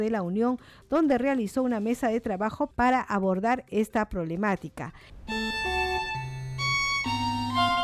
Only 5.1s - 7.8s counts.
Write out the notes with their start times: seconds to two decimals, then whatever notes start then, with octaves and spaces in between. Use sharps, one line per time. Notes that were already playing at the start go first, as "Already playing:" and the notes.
5.29 A3 A4 A5
5.64 C#2 F#4 F#5
6.15 C3
6.58 C#6
7.06 G#2 B3 C4 A#5
7.52 F5 C6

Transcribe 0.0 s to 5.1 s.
de La Unión, donde realizó una mesa de trabajo para abordar esta problemática.